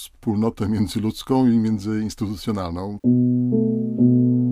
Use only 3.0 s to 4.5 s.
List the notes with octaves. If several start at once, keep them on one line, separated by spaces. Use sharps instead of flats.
B2
A3
B2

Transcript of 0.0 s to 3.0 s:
wspólnotę międzyludzką i międzyinstytucjonalną.